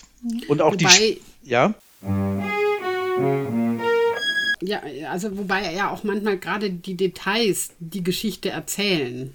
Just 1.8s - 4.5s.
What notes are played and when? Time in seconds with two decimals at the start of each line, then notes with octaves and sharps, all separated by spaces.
2.03 G2
2.42 G#4
2.82 F#4
3.20 C#3
3.51 A#2
3.80 A#4
4.17 G#6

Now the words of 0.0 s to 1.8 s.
Und auch die... Hm. Wobei- Sch- Ja?